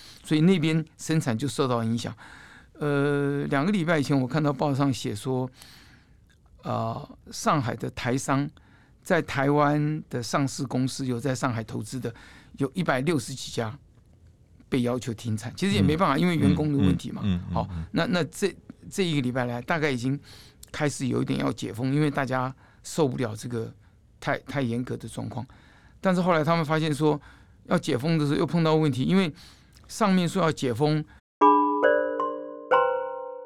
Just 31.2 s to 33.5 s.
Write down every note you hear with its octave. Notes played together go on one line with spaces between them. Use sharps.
D4 G#4 B5 D6
A#4 C5 D5
C6
B4 C5 G5 A#5 C6